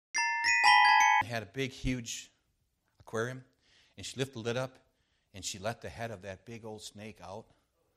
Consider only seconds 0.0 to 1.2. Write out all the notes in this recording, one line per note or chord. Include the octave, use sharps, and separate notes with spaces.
A#5 A6 C7
A#6 B6 D#7
G#5 A5 B5 A#6 B6 G7
A5 G#6
C#7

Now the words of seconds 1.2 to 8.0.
had a big, huge aquarium, and she lifted the lid up, and she let the head of that big old snake out.